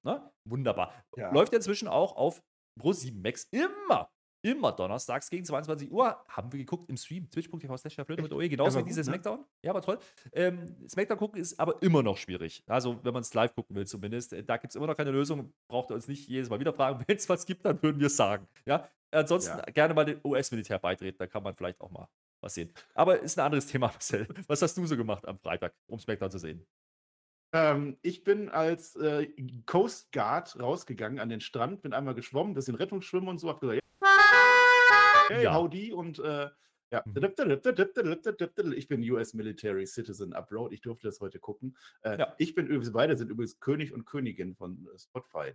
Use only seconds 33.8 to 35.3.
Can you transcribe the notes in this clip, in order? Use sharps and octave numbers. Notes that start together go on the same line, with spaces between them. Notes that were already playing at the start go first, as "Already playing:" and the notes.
G4
G#4
B4
G#4
D5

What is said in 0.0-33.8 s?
Ne? Wunderbar. Ja. Läuft inzwischen auch auf Pro7 Max. Immer immer donnerstags gegen 22 Uhr haben wir geguckt im Stream, twitch.tv slash mit OE, genauso wie diese ne? Smackdown. Ja, aber toll. Ähm, Smackdown gucken ist aber immer noch schwierig. Also, wenn man es live gucken will, zumindest. Äh, da gibt es immer noch keine Lösung. Braucht ihr uns nicht jedes Mal wieder fragen. Wenn es was gibt, dann würden wir es sagen. Ja, ansonsten ja. gerne mal dem US-Militär beitreten, da kann man vielleicht auch mal was sehen. Aber ist ein anderes Thema, Marcel. Was hast du so gemacht am Freitag, um Smackdown zu sehen? Ähm, ich bin als äh, Coast Guard rausgegangen an den Strand, bin einmal geschwommen, bisschen Rettungsschwimmen und so, hab gesagt,